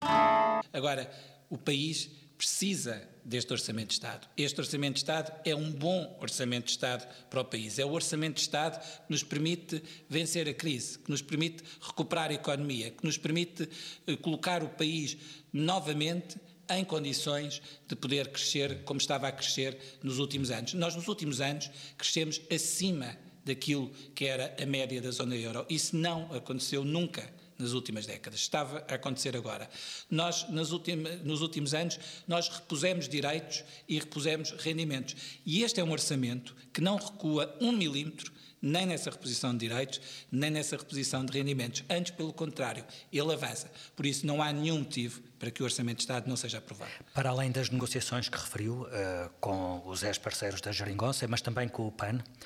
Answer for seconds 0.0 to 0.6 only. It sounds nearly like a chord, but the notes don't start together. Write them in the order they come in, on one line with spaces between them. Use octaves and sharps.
D4 E4 A3 G#4 A#3